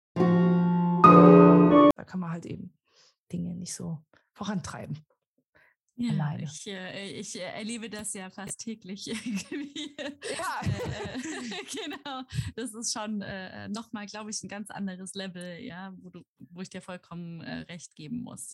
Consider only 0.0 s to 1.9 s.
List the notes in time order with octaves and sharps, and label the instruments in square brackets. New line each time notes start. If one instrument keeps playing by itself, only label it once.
[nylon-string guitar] F3 F#4
[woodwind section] E2 [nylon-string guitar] D3 F3 F#4 [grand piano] D#6
[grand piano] D4 [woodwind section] D5 C#6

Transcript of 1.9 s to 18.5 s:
Da kann man halt eben Dinge nicht so vorantreiben. Ja, alleine. Ich, äh, ich äh, erlebe das ja fast täglich irgendwie. Ja. Äh, genau. Das ist schon äh, nochmal, glaube ich, ein ganz anderes Level, ja, wo du, wo ich dir vollkommen äh, recht geben muss.